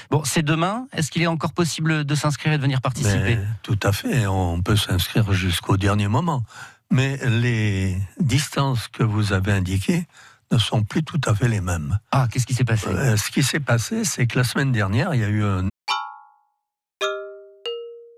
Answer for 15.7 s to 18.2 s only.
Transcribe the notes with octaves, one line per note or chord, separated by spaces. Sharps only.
G#5 A5 B5 C#6 E6 F6
G4 D#5 D6 E6 F6
A#4